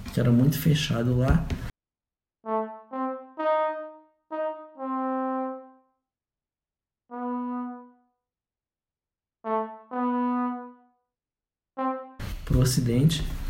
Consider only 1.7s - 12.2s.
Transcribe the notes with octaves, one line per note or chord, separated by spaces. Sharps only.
A3
C4
D#4
D#4
C4
B3
A3
B3
C4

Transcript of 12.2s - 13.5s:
pro ocidente